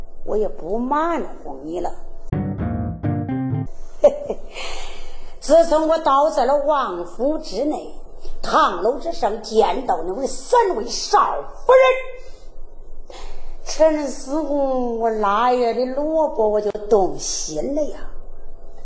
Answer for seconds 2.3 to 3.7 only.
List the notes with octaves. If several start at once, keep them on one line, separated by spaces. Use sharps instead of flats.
C2 G2 D3 F#3
A#1 E2 G#2 A#3
G2 A#2 D3 A#3
C3 C4
A2 D3 C4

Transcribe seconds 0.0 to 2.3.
我也不瞒乎你了。